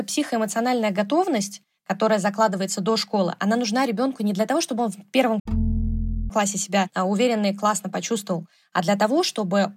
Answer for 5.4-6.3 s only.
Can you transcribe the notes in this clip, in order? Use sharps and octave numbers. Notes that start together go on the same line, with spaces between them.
E1 A3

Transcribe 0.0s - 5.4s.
психоэмоциональная готовность которая закладывается до школы, она нужна ребенку не для того, чтобы он в первом